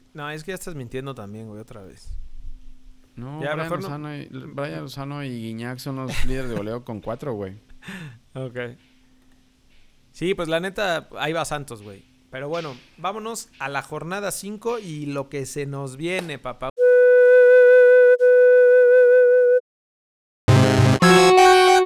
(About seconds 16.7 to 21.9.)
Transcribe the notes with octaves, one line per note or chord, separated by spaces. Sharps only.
B4
B4
G#2 C3
F3 F#4 E6 G#6
F#5 G5